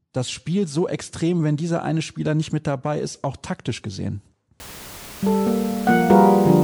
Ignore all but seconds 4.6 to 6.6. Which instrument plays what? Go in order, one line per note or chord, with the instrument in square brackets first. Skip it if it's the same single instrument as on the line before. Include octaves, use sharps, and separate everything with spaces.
[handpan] G3 A4
A#3
F3 A#3 F#5
G3 F4 F#4 G#4 A#4 B4
D3 F3 D4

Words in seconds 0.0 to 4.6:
das Spiel so extrem, wenn dieser eine Spieler nicht mit dabei ist, auch taktisch gesehen?